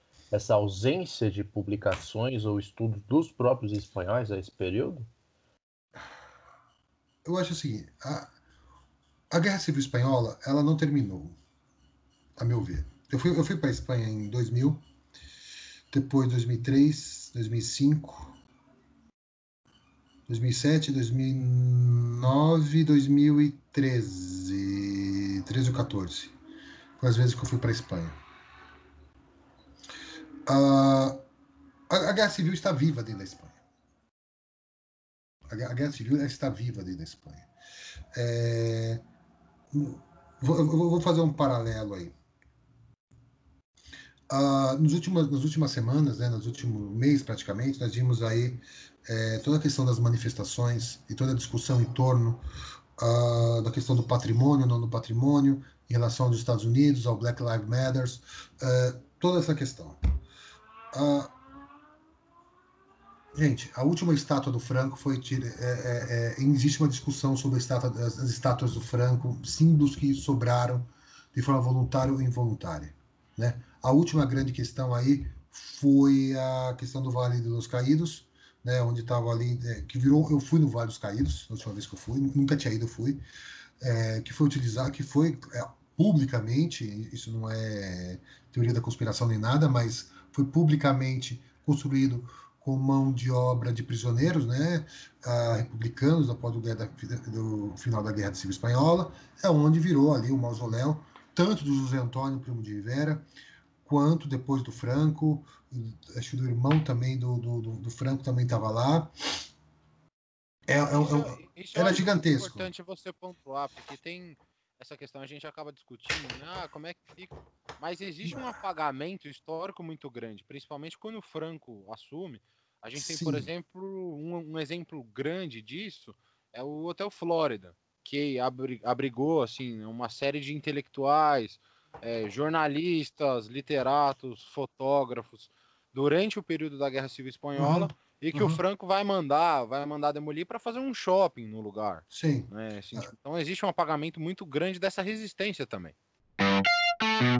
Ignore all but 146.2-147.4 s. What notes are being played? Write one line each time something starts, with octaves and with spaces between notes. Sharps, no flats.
G2
F5
A3
B2